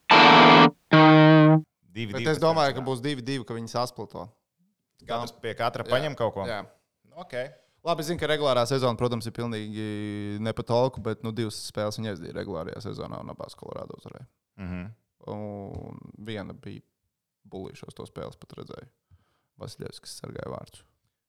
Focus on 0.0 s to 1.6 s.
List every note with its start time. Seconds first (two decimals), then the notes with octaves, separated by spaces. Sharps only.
0.11 E2 D3 A#3 E4 A5
0.93 D#3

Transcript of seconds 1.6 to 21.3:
divi, Bet divi es domāju, ka būs 2-2, ka viņi sasplito. Katrs pie katra paņem kaut ko. Jā. Okay. Labi, zinu, ka regulārā sezona, protams, ir pilnīgi nepatolka, bet nu, divas spēles viņa aizdīja regulārajā sezonā un abās Colorado uzvarēja. Mm -hmm. Un viena bija bulīšos to spēles pat redzēju. Vasiljevs, kas sargāja vārdus.